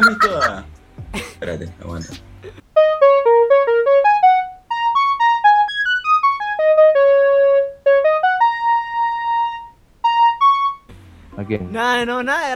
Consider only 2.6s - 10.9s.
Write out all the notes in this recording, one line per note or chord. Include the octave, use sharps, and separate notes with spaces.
D#5
C#5
A#4
C#5
A#4
C#5
G#5
F#5
A#5
C#6
A#5
G#5
G#6
F#6
D#6
C#6
G#5
D#5
D#5
C#5
C#5
D#5
F#5
A#5
A#5
C#6